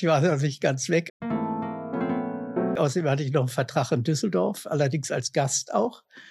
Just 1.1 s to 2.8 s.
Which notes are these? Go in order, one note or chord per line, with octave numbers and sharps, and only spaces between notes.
A#3
G#2 E3 G#3 A3 C4
A#3
A#2 F3 A3 B3 C#4
C4
B3
B2 F#3 A3 C4